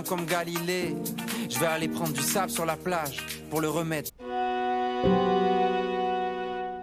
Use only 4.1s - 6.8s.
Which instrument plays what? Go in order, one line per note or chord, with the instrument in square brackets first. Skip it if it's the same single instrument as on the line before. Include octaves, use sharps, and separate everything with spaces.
[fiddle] B3 F#4
[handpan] F#3 G4 C5